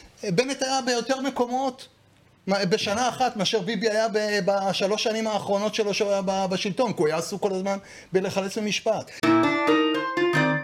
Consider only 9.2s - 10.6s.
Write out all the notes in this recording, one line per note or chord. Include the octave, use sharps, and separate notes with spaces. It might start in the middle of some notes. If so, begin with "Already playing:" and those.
A#2 A#3 E4
D4
D#4 A#4
C5
F4
D#3 C4 D5